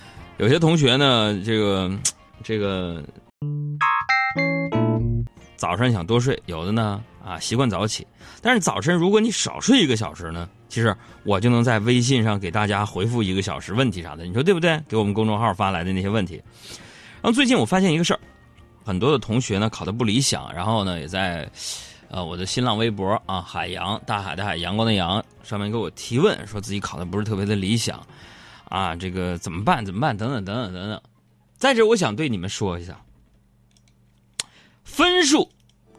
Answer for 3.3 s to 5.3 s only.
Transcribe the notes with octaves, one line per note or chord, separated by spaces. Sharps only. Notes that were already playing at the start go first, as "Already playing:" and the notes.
D3
A#5 C6 C#6 D#6 E6 G#6
G5 E6 A#6 C7
E3 C#4 C#5 C7
A#2 A3 D4 E4 A4
G1 A#2